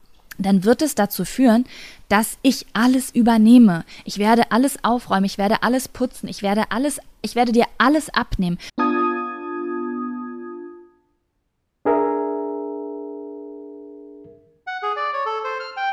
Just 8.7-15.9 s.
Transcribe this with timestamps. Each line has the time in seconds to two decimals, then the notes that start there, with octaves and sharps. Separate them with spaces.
8.78 B3 D4 F4 A5 D#6 G#6
11.85 D4 G#4 A#4 E5
14.67 F#5
14.83 G#4
14.97 D5
15.13 C#5
15.26 A4
15.44 C5
15.60 F6
15.77 G5